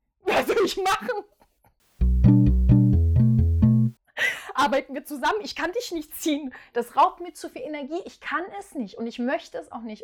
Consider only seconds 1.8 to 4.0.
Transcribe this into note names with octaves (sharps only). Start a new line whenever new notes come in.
B1
B2 G3 D4
B1
B2 G3 D4
E2
B2 A3
E2
B2 A3